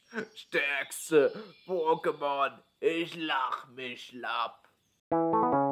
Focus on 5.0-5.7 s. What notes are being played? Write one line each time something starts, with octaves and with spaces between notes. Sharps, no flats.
E3 E4
A3
B3
C#3 C#4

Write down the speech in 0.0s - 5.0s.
stärkste Pokémon. Ich lach mich schlapp.